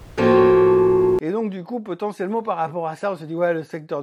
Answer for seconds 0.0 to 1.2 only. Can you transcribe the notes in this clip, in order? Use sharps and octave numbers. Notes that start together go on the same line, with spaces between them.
A2 F3 F#3 A#3 C#4